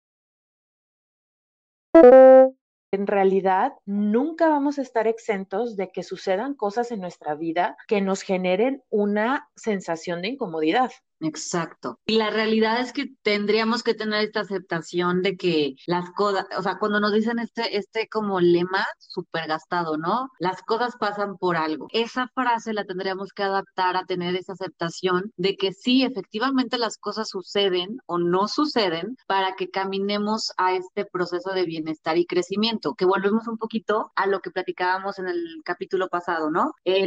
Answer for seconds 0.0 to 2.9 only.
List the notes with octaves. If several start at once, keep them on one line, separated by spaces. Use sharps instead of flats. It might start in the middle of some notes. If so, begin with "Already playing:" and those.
E4
B3
C4